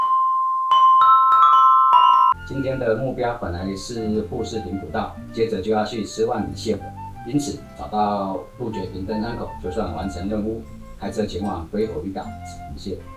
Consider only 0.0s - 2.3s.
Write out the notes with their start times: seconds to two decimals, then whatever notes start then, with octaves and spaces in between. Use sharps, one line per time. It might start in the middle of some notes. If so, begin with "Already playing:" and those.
Already playing: C6
0.71 C6
1.01 E6
1.32 E6
1.42 D6
1.53 C6
1.93 B5
2.04 C6
2.13 B5